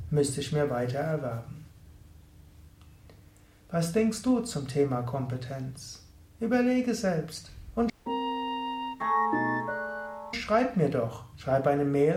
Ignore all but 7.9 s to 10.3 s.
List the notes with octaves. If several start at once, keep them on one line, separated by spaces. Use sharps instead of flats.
C4 A#4 A#5
A3 G#4 A#5 A#6
B2 D#4 A6
D5 F#6